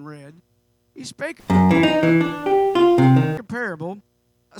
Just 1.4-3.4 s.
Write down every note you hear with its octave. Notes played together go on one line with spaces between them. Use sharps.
F#2
E3
D#4
E3
D4
G4
F4
C3
D#3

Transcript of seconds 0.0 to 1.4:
red he spake